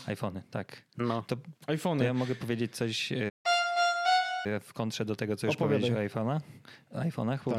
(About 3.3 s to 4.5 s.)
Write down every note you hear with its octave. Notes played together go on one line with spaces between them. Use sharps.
F5
F5
F#5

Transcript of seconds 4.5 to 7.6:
w kontrze do tego, co już Opowiadaj. powiedziałeś o iPhone'ach, iPhone'ach bo Tak.